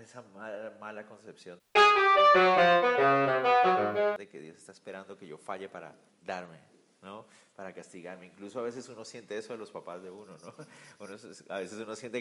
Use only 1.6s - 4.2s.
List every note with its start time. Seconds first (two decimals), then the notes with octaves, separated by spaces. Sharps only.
1.76 G#4
1.96 G4
2.16 D5
2.35 F#3
2.57 F3
2.82 B3
2.98 C#3
3.27 C3
3.44 B3
3.64 F#3
3.77 G#2
3.95 G#3